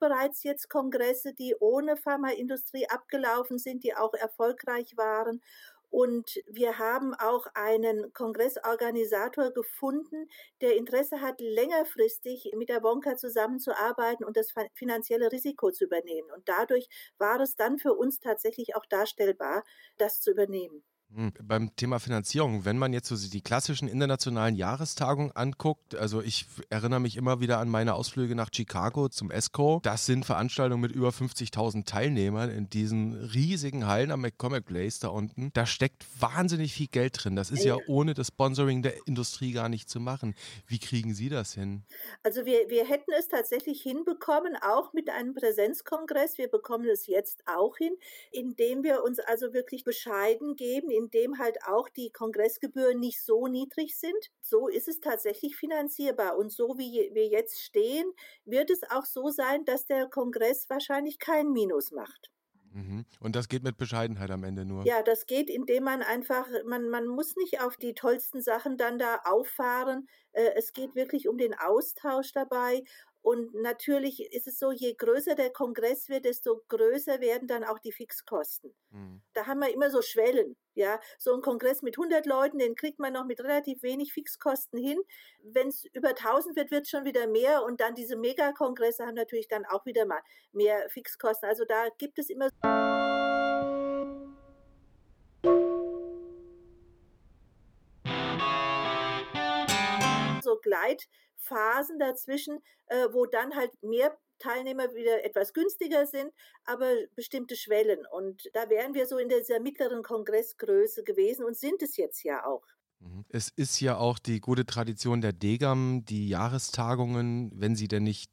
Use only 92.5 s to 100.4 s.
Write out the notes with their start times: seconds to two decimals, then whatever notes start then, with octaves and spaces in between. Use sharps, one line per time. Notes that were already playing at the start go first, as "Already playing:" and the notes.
92.64 A3 C#4 F5
95.44 F4 C5 D5 E5 C#6
98.06 C3 E3 B3
98.40 E4 G#4 C#5
98.85 G4 E5
99.35 D4 F#5
99.68 G3 G#3 D5 F#5 G5
100.01 D2 D3 C4 C5